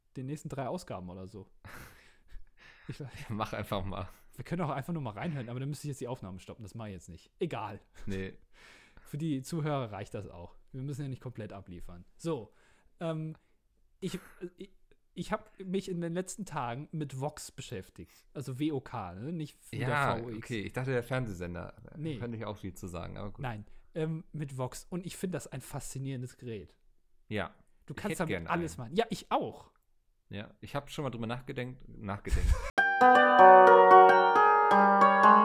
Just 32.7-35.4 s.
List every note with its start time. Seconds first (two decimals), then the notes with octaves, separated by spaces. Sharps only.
32.78 G5
33.01 B3
33.15 D5
33.39 F#3
33.67 A#4
33.91 F#4
34.09 G5
34.35 G#4
34.71 G3
35.01 C#5
35.23 G#3